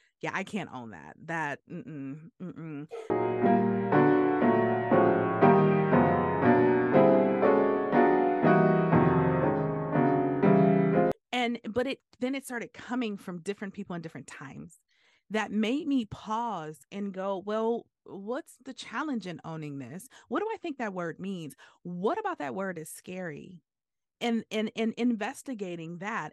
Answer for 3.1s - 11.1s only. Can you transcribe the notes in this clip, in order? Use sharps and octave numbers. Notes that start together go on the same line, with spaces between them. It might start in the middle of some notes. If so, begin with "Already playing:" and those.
Already playing: A#2 F#3 A#3 D#4 G#4
A#2 G3 A#3
D3 F#3 B3 D4 F#4
A#2 F#3 A3
A2 F3 G#3 C#4 F#4
D#3 G3 A#3 D#4 G4
F#2 C#3 F3 G#3 B3
B2 F#3 A#3 D4
D3 G3 C4 E4 G#4
G#3 C#4 F#4 A4 D5
F#3 B3 D4 F4 G#4
E3 G3 A#3 D#4 F#4
F2 C3 D#3 F#3
D#3 G#3 C#4
C#3 F#3 B3 D4
C#3 E3 G3
G#3 C4 F4